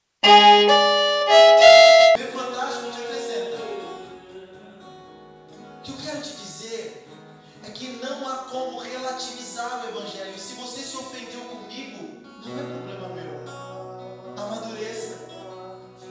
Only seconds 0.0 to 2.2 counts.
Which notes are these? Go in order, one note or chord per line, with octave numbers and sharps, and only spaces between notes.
G#3 G#4
D5
G#4 E5
E5 F5